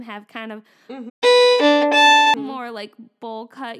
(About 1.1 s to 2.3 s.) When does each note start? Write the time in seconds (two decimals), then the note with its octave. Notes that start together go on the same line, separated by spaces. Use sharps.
1.23 B4
1.61 D4
1.93 A5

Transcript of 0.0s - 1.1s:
have kind of mm-hmm.